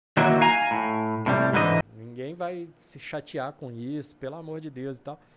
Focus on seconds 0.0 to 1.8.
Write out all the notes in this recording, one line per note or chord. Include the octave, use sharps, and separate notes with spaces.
D#3 F#3 A#3 E4 F#4
F5 G#5 A#5
A2
A2 C3 G3
G#2 D3 E3 D#5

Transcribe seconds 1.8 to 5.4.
Ninguém vai se chatear com isso, pelo amor de Deus e tal.